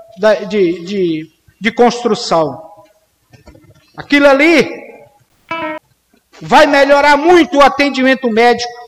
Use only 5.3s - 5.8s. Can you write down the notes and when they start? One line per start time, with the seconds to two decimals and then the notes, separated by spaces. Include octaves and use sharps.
5.51 E4
5.62 D#4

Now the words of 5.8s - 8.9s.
vai melhorar muito o atendimento médico